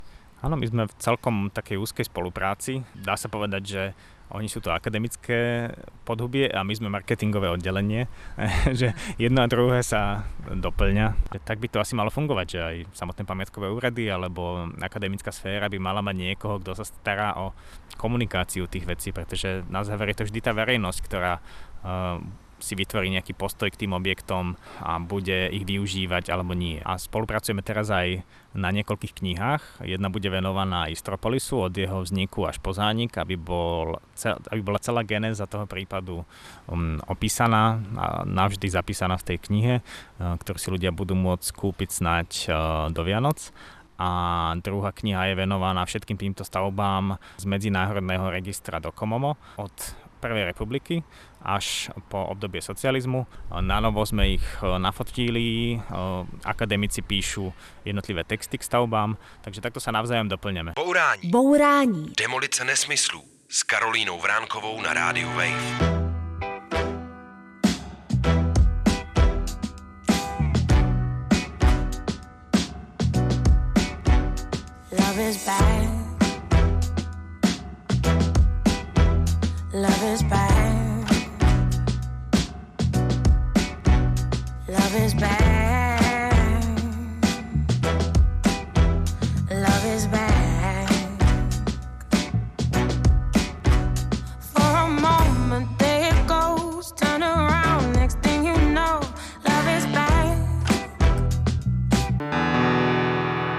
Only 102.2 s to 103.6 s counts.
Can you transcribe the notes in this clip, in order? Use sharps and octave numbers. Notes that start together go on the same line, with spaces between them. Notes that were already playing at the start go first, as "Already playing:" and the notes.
Already playing: D3
E2
B2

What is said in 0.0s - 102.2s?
Áno, my sme v celkom takej úzkej spolupráci. Dá sa povedať, že oni sú to akademické podhubie a my sme marketingové oddelenie, že jedno a druhé sa doplňa. Tak by to asi malo fungovať, že aj samotné pamiatkové úrady alebo akademická sféra by mala mať niekoho, kto sa stará o komunikáciu tých vecí, pretože na záver je to vždy tá verejnosť, ktorá uh, si vytvorí nejaký postoj k tým objektom a bude ich využívať alebo nie. A spolupracujeme teraz aj na niekoľkých knihách. Jedna bude venovaná Istropolisu od jeho vzniku až po zánik, aby, bol, aby bola celá genéza toho prípadu um, opísaná a navždy zapísaná v tej knihe, uh, ktorú si ľudia budú môcť kúpiť snať uh, do Vianoc a druhá kniha je venovaná všetkým týmto stavbám z Medzinárodného registra do Komomo od Prvej republiky až po obdobie socializmu. Na novo sme ich e, nafotili, e, akademici píšu jednotlivé texty k stavbám, takže takto sa navzájom doplňame. Bourání. Bourání. Demolice nesmyslů s Karolínou Vránkovou na rádiu Wave. Love is bad. Love is bad. Love is